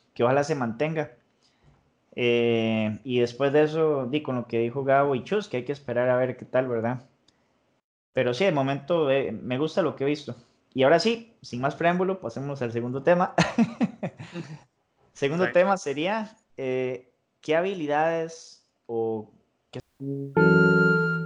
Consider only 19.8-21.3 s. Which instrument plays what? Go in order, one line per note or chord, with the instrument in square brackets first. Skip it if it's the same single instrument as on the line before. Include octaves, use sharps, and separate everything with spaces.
[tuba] C#3
[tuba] F#2 [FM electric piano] E3 [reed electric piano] A4 [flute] F6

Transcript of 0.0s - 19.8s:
que ojalá se mantenga. Eh, y después de eso, di con lo que dijo Gabo y Chus, que hay que esperar a ver qué tal, ¿verdad? Pero sí, de momento eh, me gusta lo que he visto. Y ahora sí, sin más preámbulo, pasemos al segundo tema. segundo tema sería eh, ¿qué habilidades o qué